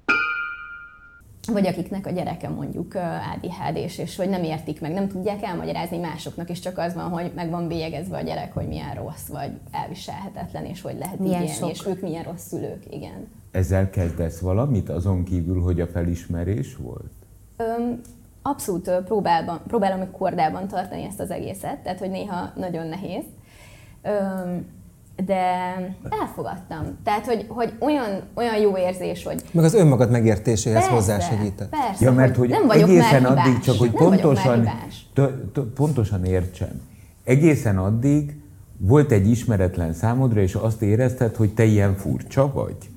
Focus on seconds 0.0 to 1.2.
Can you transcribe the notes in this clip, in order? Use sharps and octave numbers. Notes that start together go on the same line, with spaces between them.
D#6 F6 F#6 D7 D#7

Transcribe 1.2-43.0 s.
vagy akiknek a gyereke mondjuk ADHD-s, és hogy nem értik meg, nem tudják elmagyarázni másoknak, és csak az van, hogy meg van bélyegezve a gyerek, hogy milyen rossz, vagy elviselhetetlen, és hogy lehet milyen így élni, és ők milyen rossz szülők, igen. Ezzel kezdesz valamit, azon kívül, hogy a felismerés volt? Öm, abszolút próbálban, próbálom egy kordában tartani ezt az egészet, tehát hogy néha nagyon nehéz. Öm, de elfogadtam. Tehát, hogy, hogy olyan, olyan jó érzés, hogy... Meg az önmagad megértéséhez hozzásegített. Persze, ja, mert hogy nem vagyok egészen már addig, csak hogy nem pontosan, t- t- pontosan értsem. Egészen addig volt egy ismeretlen számodra, és azt érezted, hogy te ilyen furcsa vagy